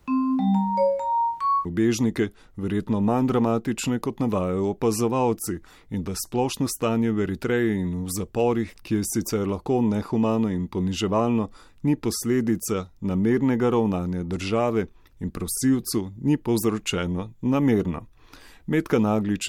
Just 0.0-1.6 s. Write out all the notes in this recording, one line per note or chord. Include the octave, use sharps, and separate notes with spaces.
C4
G3
A#5
C#5
A#5
C#6